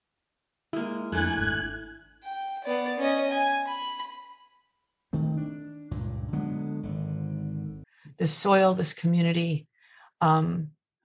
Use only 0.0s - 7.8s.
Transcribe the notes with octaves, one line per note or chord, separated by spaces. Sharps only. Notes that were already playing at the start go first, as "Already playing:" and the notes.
G#3 A#3 E4
F2 A3 D4 E4 G#5 F#6
G#1
G5
B3 D5
C#4 D#5
G#5
B5
D#3 A3 C4
D4
C#2 G2 A#2
D3 F#3 G#3 B3
G#1 D3